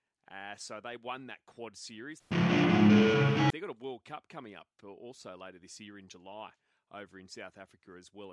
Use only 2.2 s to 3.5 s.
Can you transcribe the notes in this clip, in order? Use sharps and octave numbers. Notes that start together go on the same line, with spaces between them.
C#2 F3
D4 F4
G#3 D#4
A4 C#5
C#3
D#4 G#5